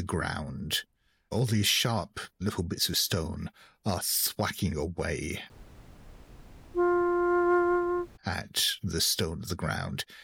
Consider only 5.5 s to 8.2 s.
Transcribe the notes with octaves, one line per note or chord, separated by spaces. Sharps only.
F4